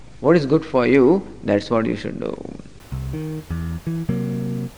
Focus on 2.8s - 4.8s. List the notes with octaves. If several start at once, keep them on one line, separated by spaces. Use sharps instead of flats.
C2
D#3
E2
E3
C3 F#3 A#3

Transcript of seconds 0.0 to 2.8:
What is good for you, that's what you should do.